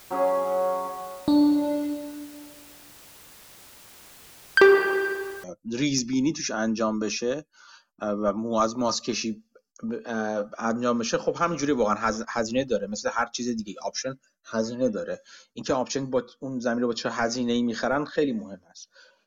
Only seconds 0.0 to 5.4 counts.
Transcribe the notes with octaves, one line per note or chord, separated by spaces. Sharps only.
F#3 C#4 G#4
D4
G4 G6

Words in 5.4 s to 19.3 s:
ریزبینی توش انجام بشه و مو از ماست کشی انجام بشه خب همینجوری واقعا هزینه داره. مثل هر چیز دیگه option هزینه داره. اینکه option با اون زمین رو با چه هزینه ای می‌خرن خیلی مهم است.